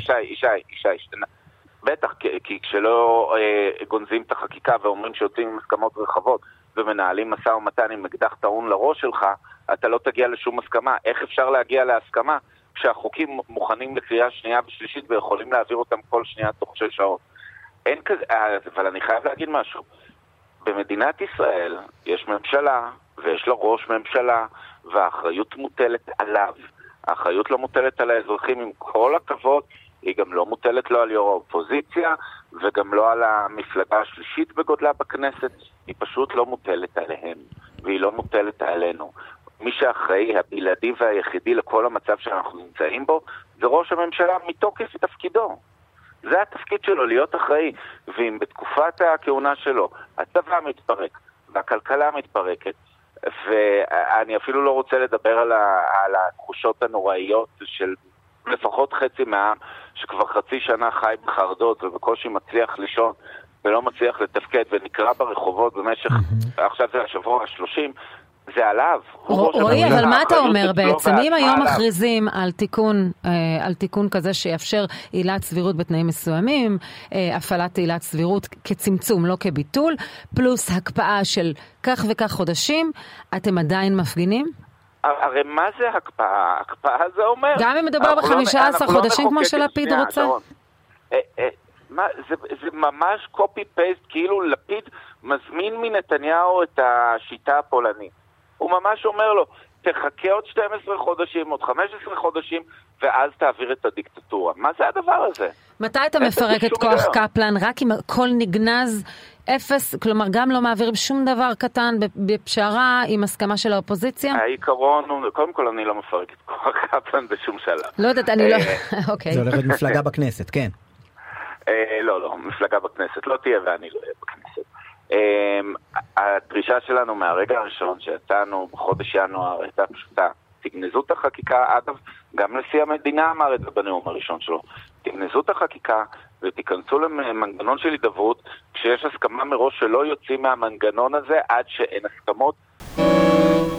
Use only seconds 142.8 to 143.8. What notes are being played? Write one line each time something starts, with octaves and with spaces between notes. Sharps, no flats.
F#2 E3 D#4 C#5 D5